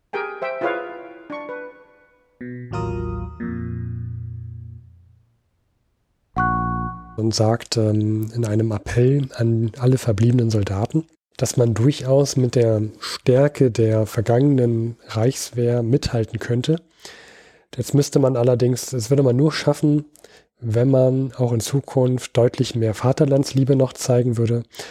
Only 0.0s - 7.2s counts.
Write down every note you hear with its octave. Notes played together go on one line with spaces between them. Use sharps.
G4 G#4 A#4 G5 G#5
C5 E5 G5
E4 F4 G#4 B4 C#5 F5
D4 C#6
B4
B2
A1 D#2 F#3 F4 A#4 D#6
F2 A#2
A#1 F#5 C#6 F#6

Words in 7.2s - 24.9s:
und sagt ähm, in einem Appell an alle verbliebenen Soldaten, dass man durchaus mit der Stärke der vergangenen Reichswehr mithalten könnte. Jetzt müsste man allerdings, es würde man nur schaffen, wenn man auch in Zukunft deutlich mehr Vaterlandsliebe noch zeigen würde